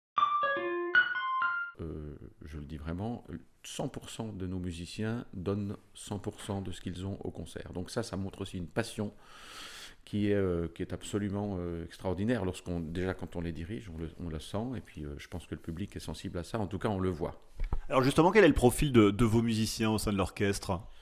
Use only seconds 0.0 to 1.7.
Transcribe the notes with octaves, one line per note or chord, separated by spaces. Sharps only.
D6
C#5
F4
F#6
C6
F6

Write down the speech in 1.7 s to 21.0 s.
euh, je le dis vraiment, 100% de nos musiciens donnent 100% de ce qu'ils ont au concert. Donc ça, ça montre aussi une passion qui est, euh, qui est absolument extraordinaire. Lorsqu'on, déjà, quand on les dirige, on le, on le sent, et puis je pense que le public est sensible à ça. En tout cas, on le voit. Alors justement, quel est le profil de, de vos musiciens au sein de l'orchestre?